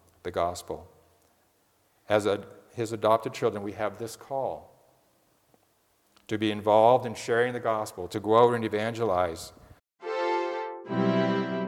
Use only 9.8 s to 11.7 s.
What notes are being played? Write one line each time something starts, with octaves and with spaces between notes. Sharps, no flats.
F4 G4 A4 C5
B2 F#3 G3 C4 E4